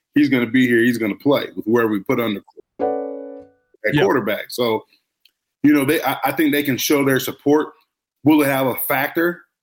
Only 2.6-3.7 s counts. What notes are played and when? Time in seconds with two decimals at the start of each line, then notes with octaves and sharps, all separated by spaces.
2.79 C#4 A4 B4 D5 F#5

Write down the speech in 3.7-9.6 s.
yep. quarterback. So, you know, they I, I think they can show their support. Will it have a factor